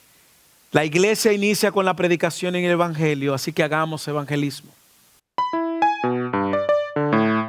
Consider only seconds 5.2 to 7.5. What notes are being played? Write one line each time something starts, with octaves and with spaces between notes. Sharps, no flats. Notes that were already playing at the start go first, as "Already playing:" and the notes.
B5
E4
G#5
B2
G2
D5
D5
D3
A2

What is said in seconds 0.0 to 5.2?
La iglesia inicia con la predicación en el Evangelio, así que hagamos evangelismo.